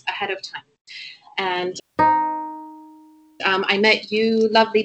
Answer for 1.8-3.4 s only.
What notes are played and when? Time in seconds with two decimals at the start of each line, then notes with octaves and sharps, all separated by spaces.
1.99 D#4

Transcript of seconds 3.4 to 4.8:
um, I met you lovely